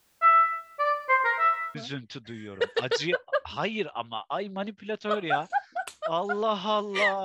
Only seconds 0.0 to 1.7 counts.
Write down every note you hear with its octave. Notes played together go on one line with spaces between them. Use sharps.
E5
D5
C5
A#4
E5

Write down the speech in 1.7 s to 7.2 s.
üzüntü duyuyorum. Acı hayır ama ay manipülatör ya. Allah Allah.